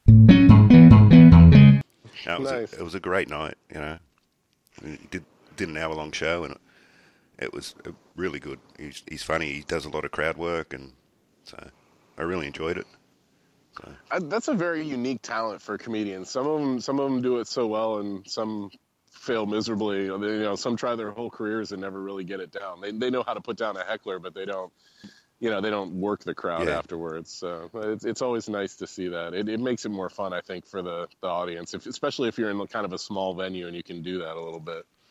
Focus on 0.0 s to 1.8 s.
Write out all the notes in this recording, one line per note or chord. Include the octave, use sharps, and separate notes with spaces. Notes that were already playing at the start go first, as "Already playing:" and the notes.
A2
F#3 C#4
G#2
E3 B3
G#2
E3 B3
E2
C#3 G#3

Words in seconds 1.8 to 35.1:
no, it was Nice. a, it was a great night. You know, he did did an hour long show, and it, it was uh, really good. He's he's funny. He does a lot of crowd work, and so I really enjoyed it. I, that's a very unique talent for comedians. Some of them, some of them do it so well, and some fail miserably. You know, some try their whole careers and never really get it down. They they know how to put down a heckler, but they don't. You know they don't work the crowd Yeah. afterwards. So it's it's always nice to see that. It, it makes it more fun, I think, for the the audience, if, especially if you're in kind of a small venue and you can do that a little bit.